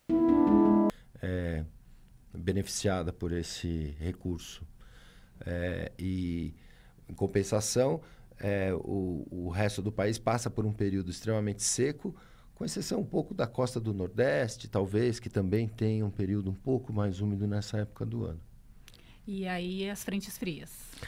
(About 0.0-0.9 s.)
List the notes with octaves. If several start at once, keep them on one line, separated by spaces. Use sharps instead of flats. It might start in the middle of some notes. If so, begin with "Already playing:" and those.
B3 E4
B3 D4
G#3 E4
G#3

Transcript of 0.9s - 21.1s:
é, beneficiada por esse recurso. É, e em compensação, é, o, o resto do país passa por um período extremamente seco, com exceção um pouco da costa do Nordeste, talvez, que também tem um período um pouco mais úmido nessa época do ano. E aí as frentes frias.